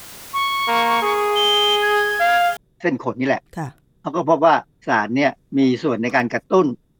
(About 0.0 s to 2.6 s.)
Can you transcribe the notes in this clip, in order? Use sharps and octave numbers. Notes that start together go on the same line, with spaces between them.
C#6
A#3
G#4
G7
G#6
F5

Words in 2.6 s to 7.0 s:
เส้นขนนี่แหละค่ะเขาก็พบว่าสารเนี่ยมีส่วนในการกระตุ้น